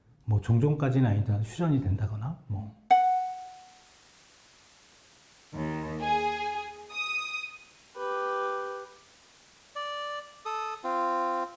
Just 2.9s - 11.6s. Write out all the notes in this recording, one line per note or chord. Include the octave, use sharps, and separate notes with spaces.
F#5
D#2
G#4
D#6
G4 B4
D5
A4 D#6
C4 F4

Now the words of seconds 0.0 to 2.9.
뭐 종종까지는 아니더라도 휴전이 된다거나, 뭐